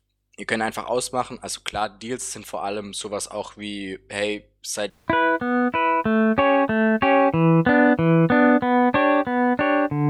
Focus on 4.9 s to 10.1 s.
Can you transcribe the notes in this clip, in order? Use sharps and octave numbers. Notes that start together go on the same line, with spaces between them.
E4 B4
B3
E4 B4
A3
C#4 G4 C#5
A3
C#4 G4 C#5
E3
B3 D4
E3
B3 D4
B3
D4 G4 C#5
B3
D4 G4 C#5
D3